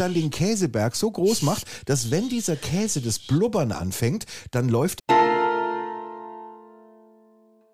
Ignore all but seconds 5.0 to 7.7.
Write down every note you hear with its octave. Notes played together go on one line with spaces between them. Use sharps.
A3 F4 A#4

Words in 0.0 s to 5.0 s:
dann den Käseberg so groß macht, dass wenn dieser Käse das Blubbern anfängt, dann läuft